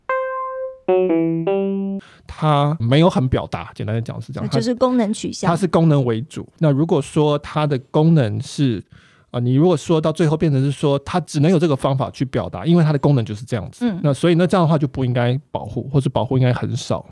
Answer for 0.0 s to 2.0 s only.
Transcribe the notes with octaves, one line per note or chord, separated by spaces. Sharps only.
C5
F#3
E3
G3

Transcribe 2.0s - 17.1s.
它没有很表达。简单的讲是这样，就是功能取向，它是功能为主。那如果说它的功能是啊，你如果说到最后变成是说它只能有这个方法去表达，因为它的功能就是这样子。嗯，那所以那这样的话就不应该保护，或是保护应该很少。